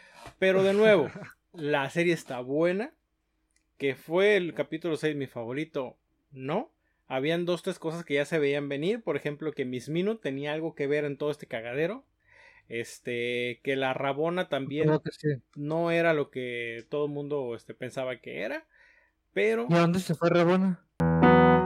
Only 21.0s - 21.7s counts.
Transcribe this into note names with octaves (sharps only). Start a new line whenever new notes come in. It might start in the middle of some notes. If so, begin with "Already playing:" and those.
Already playing: E2
F#3 B3